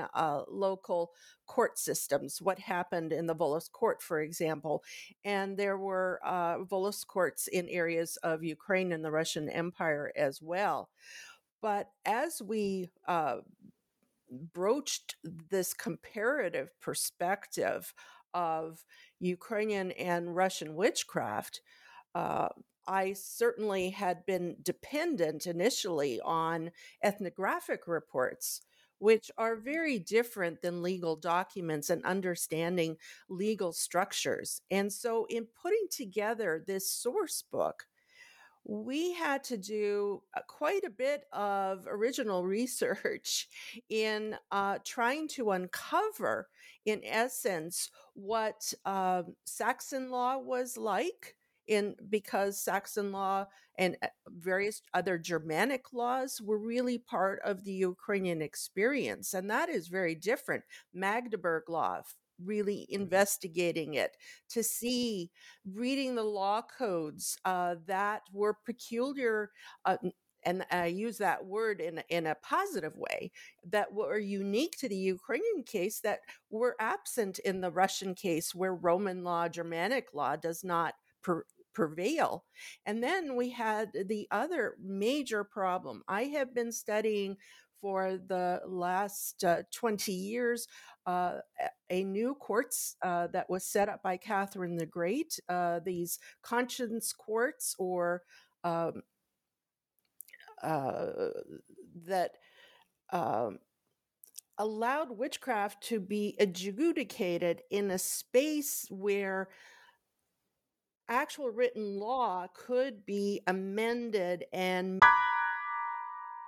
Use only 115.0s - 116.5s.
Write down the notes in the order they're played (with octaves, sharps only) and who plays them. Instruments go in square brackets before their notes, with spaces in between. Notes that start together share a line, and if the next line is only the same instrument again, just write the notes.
[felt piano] A#5 B5 D6 F#6 G#6 B6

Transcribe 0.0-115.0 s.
uh, local court systems, what happened in the Volost court, for example. And there were uh, Volost courts in areas of Ukraine and the Russian Empire as well. But as we uh, broached this comparative perspective of Ukrainian and Russian witchcraft, uh, I certainly had been dependent initially on ethnographic reports, which are very different than legal documents and understanding legal structures. And so, in putting together this source book, we had to do uh, quite a bit of original research in uh, trying to uncover, in essence, what um, Saxon law was like. In because Saxon law and uh, various other Germanic laws were really part of the Ukrainian experience, and that is very different. Magdeburg law, really mm-hmm. investigating it to see reading the law codes uh, that were peculiar uh, and I use that word in in a positive way that were unique to the Ukrainian case that were absent in the Russian case where Roman law Germanic law does not per, prevail and then we had the other major problem I have been studying for the last uh, 20 years uh, a new courts uh, that was set up by Catherine the Great, uh, these conscience courts, or um, uh, that um, allowed witchcraft to be adjudicated in a space where actual written law could be amended and